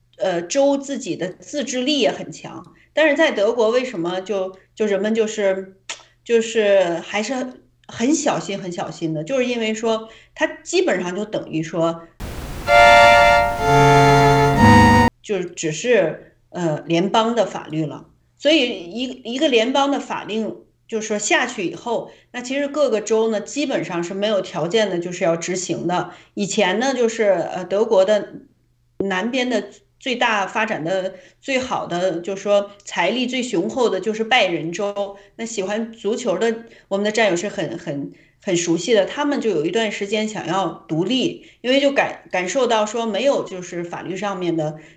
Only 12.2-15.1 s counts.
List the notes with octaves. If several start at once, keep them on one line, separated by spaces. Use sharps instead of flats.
D5 F5 A5 A#5
C#3 A4 F5
D#2 G#2 B3 A#5